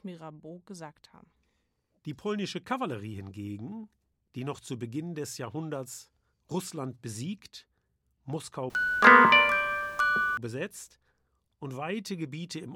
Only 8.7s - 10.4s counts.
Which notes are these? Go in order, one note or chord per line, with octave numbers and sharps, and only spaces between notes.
F#6
G#3 A#3 B3 A#5 C6 D6
D5
D6 G6
D6 F#6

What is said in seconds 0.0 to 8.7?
Mirabeau gesagt haben. Die polnische Kavallerie hingegen, die noch zu Beginn des Jahrhunderts Russland besiegt, Moskau